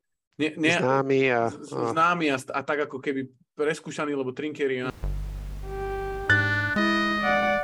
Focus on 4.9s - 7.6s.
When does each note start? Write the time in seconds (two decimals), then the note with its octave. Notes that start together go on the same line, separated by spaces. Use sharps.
5.03 G1
5.67 G4
6.30 G#2 D4 F#6 A6
6.76 G#3 E4 D#5
7.22 D5 F#5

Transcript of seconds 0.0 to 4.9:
nie, nie, známy a, známy a, a tak ako keby preskúšaný, lebo Trinker je mm-hmm.